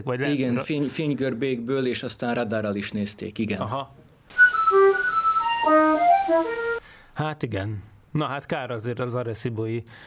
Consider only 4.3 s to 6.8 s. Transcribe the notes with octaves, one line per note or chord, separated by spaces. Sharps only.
F#6
E6
G4
F#6
E6
A#5
D#4
F5
G5
E4
A#4
A#4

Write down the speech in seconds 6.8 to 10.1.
Hát igen. Na hát kár azért az Arecibo-i